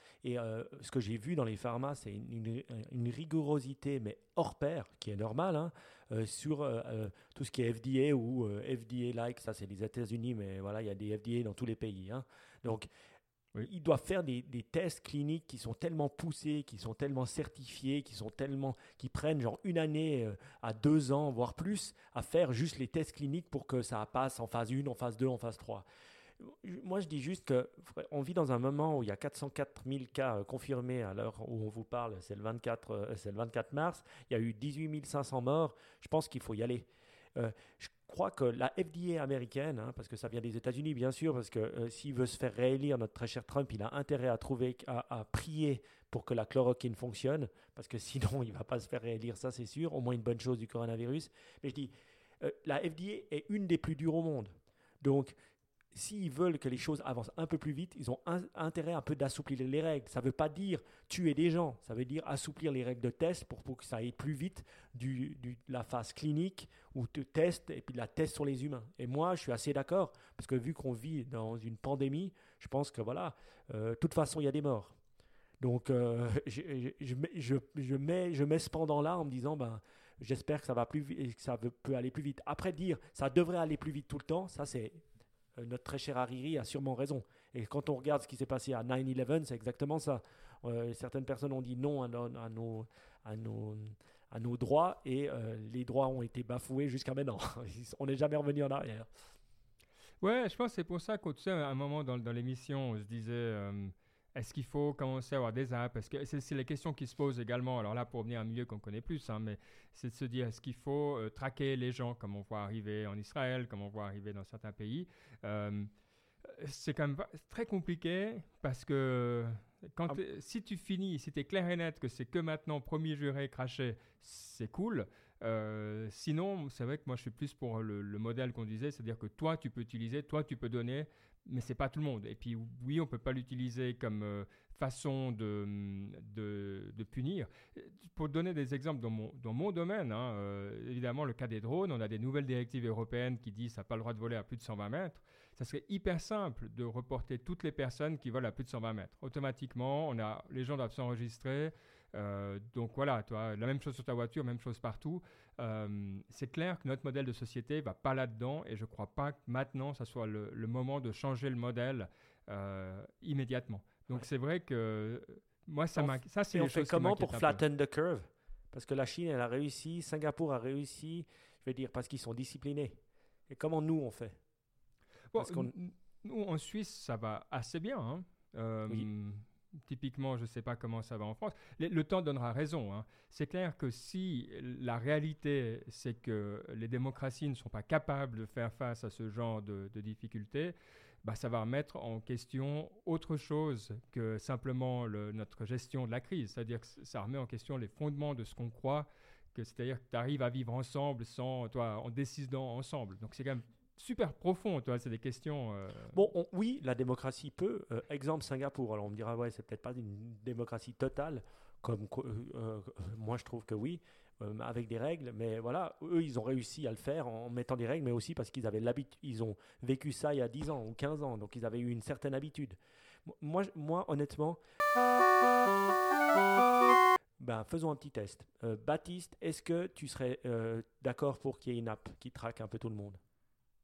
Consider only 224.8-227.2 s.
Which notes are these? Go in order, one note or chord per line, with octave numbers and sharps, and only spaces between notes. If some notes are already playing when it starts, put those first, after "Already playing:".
Already playing: D5
B3
F#4
B3
G3
F#4
D4 G5
F#5
E5
G3 F#5
B3 D6
D6
F#4
C6